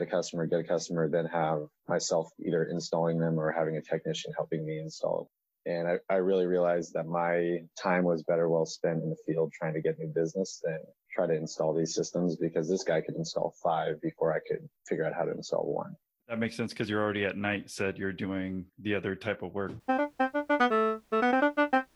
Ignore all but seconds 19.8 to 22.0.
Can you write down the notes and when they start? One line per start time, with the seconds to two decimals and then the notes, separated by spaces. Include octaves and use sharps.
19.89 C4
19.98 D4
20.20 C4
20.34 D4
20.50 D4
20.60 B3
20.71 A3
21.12 A3
21.22 B3
21.33 C4
21.42 D4
21.58 D4
21.73 C4